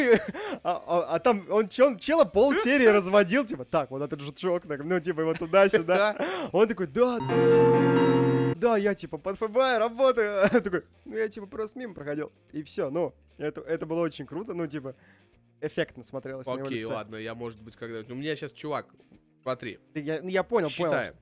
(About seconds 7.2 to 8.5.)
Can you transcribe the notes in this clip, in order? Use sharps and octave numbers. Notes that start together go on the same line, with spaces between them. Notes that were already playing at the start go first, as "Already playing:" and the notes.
Already playing: C3 A#5
F3 A#3 C#4
C3 A5
F3 A#3 C#4
C3 A#5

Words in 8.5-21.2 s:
да, я, типа, под ФБИ работаю. Такой, ну, я, типа, просто мимо проходил. И все, ну, это, это было очень круто, ну, типа, эффектно смотрелось на его Окей, лице. ладно, я, может быть, когда-нибудь... У меня сейчас чувак, смотри, Я, ну, я понял, считаем.